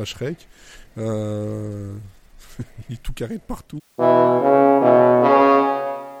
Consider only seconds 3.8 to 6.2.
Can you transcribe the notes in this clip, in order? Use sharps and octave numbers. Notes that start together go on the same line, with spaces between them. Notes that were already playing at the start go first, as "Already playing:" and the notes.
B2 E3
C#3
B2 E3
C#3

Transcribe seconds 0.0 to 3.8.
à Shrek. Euh... il est tout carré de partout.